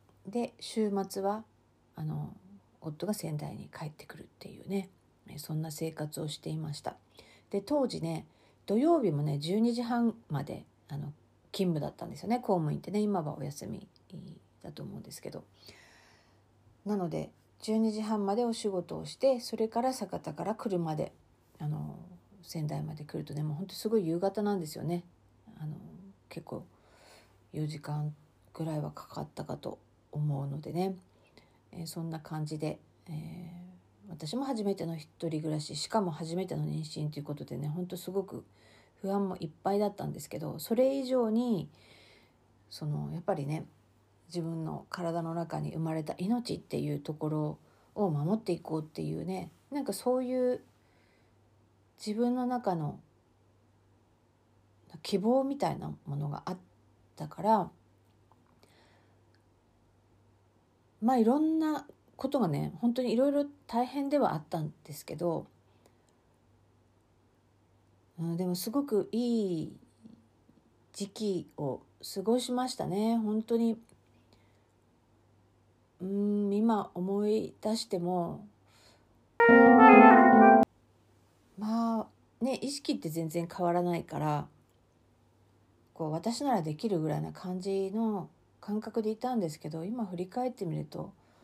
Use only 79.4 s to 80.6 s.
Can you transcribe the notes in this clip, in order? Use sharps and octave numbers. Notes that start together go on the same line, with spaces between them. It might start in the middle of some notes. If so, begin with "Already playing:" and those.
Already playing: A#4
A#3 C4
B3
C4 A4
A3 B3 G#4
A4
F#4
F4
F#4
A3 F#4
G4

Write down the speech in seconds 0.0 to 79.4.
で週末はあの夫が仙台に帰ってくるっていうねそんな生活をしていました。で当時ね 土曜日もね12時半まであの 勤務だったんですよね。公務員ってね今はお休みだと思うんですけど。なので12時半までお仕事をしてそれから酒田から車で あの仙台まで来るとねもうほんとすごい夕方なんですよね。あの結構 4時間 ぐらいはかかったかと思うのでね、えー、そんな感じで、え私も初めての一人暮らししかも初めての妊娠ということでねほんとすごく不安もいっぱいだったんですけどそれ以上にそのやっぱりね自分の体の中に生まれた命っていうところを守っていこうっていうねなんかそういう自分の中の希望みたいなものがあったからまあいろんなことがね本当にいろいろ大変ではあったんですけど、うん、でもすごくいい時期を過ごしましたね。本当にうん今思い出しても